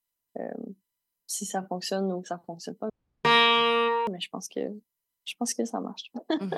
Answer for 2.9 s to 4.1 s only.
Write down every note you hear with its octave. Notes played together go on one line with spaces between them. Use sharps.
A#3